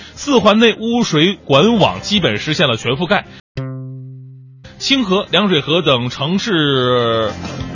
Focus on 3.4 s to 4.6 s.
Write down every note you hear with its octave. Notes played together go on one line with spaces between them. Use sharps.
C3